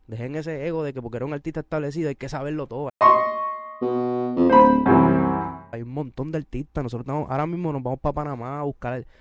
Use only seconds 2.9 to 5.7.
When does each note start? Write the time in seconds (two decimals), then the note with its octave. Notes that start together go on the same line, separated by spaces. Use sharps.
3.01 D#5 C6 C#6
3.81 B2
4.36 F2
4.50 D1 C5 B5
4.86 C2 F#2 C3 E3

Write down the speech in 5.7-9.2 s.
Hay un montón de artistas. Nosotros estamos, ahora mismo nos vamos para Panamá a buscar,